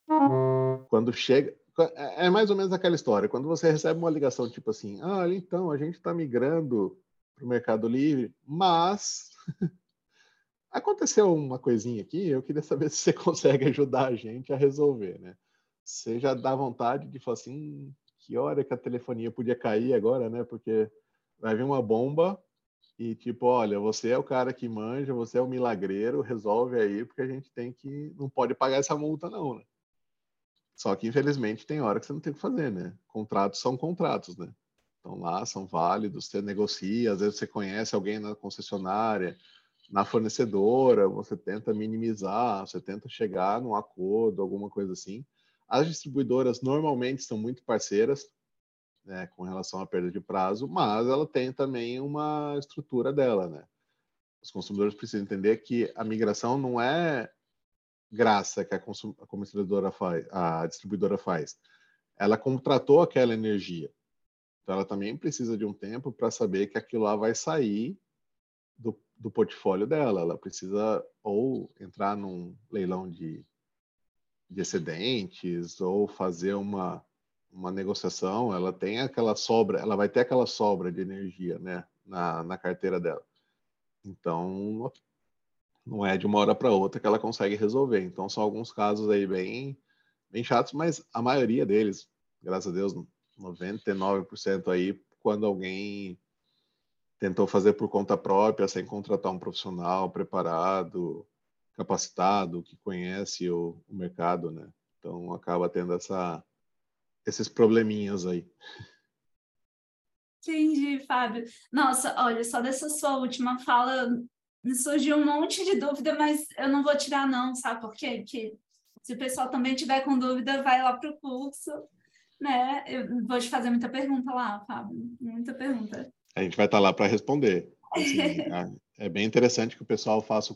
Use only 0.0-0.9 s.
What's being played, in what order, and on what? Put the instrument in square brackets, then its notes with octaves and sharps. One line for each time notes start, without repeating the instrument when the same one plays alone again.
[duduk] D#4
C#4
C3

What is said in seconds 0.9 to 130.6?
quando chega é, é mais ou menos aquela história. Quando você recebe uma ligação tipo assim, ah, então a gente está migrando para o Mercado Livre, mas Aconteceu uma coisinha aqui, eu queria saber se você consegue ajudar a gente a resolver, né? Você já dá vontade de falar assim, que hora que a telefonia podia cair agora, né? Porque vai vir uma bomba e tipo, olha, você é o cara que manja, você é o milagreiro, resolve aí, porque a gente tem que não pode pagar essa multa não, né? Só que infelizmente tem hora que você não tem o que fazer, né? Contratos são contratos, né? Estão lá, são válidos, você negocia, às vezes você conhece alguém na concessionária, na fornecedora, você tenta minimizar, você tenta chegar num acordo, alguma coisa assim. As distribuidoras normalmente são muito parceiras né, com relação à perda de prazo, mas ela tem também uma estrutura dela, né? Os consumidores precisam entender que a migração não é graça que a, consumidora faz, a distribuidora faz? Ela contratou aquela energia. Então, ela também precisa de um tempo para saber que aquilo lá vai sair do, do portfólio dela. Ela precisa ou entrar num leilão de, de excedentes ou fazer uma, uma negociação. Ela tem aquela sobra, ela vai ter aquela sobra de energia, né, na, na carteira dela. Então, não é de uma hora para outra que ela consegue resolver. Então, são alguns casos aí bem, bem chatos, mas a maioria deles, graças a Deus, 99% aí, quando alguém tentou fazer por conta própria, sem contratar um profissional preparado, capacitado, que conhece o, o mercado, né? Então, acaba tendo essa, esses probleminhas aí. Entendi, Fábio. Nossa, olha, só dessa sua última fala me surgiu um monte de dúvida, mas eu não vou tirar não, sabe por quê? Porque se o pessoal também tiver com dúvida, vai lá para o curso, né? Eu vou te fazer muita pergunta lá, Fábio, muita pergunta. A gente vai estar lá para responder. Assim, é bem interessante que o pessoal faça o